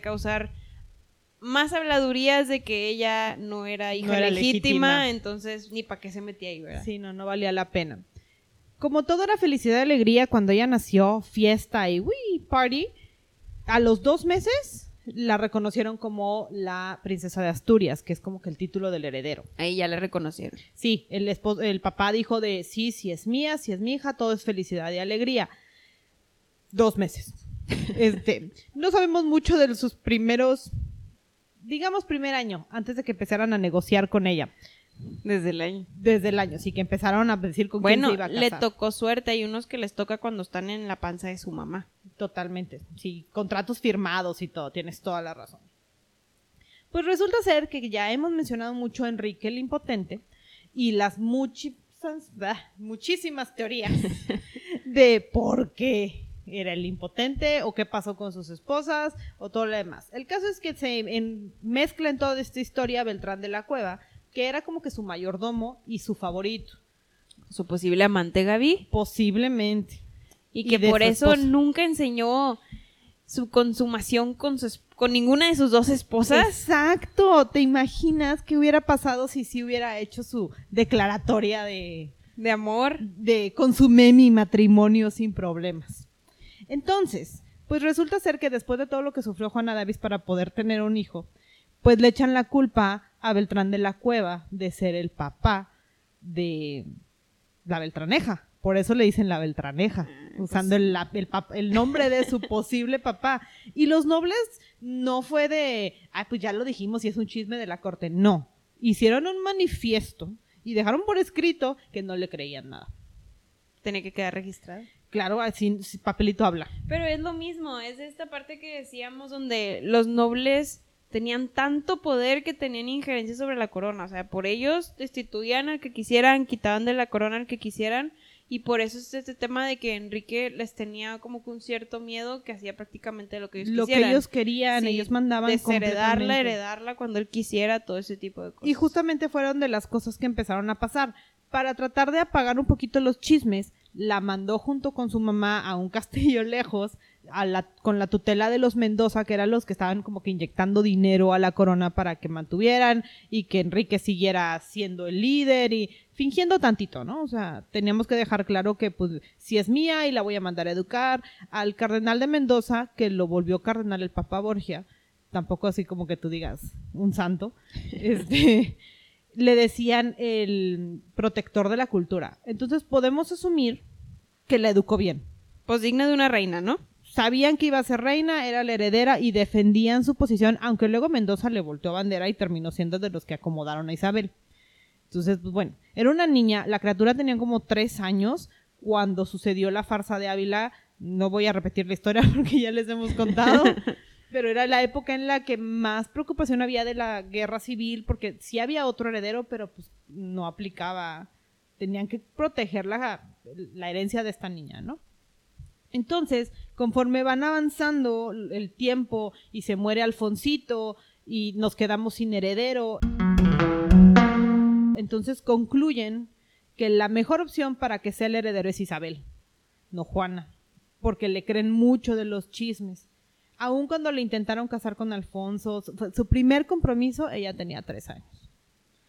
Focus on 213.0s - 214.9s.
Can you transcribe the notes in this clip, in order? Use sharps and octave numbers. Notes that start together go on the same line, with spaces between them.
A#3
F#3
F#3
E3
D3
E3
F#3
A#3